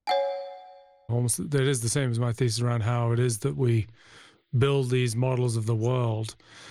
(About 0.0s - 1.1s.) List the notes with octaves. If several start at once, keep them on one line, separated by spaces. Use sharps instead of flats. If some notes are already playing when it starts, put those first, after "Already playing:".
C#5 F#5 G#5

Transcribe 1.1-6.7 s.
almost it is the same as my thesis around how it is that we build these models of the world.